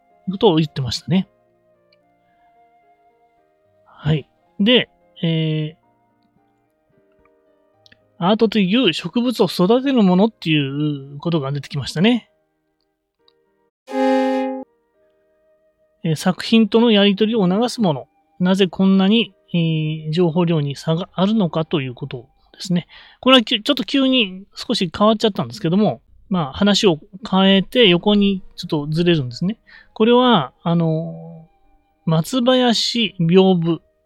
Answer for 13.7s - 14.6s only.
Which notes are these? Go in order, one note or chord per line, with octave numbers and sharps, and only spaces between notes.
C4 G#4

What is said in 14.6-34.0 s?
え、作品とのやりとりを促すもの。なぜこんなに、え、情報量に差があるのかということですね。これはちょっと急に少し変わっちゃったんですけども、まあ話を変えて横にちょっとずれるんですね。これは、あの、松林屏風、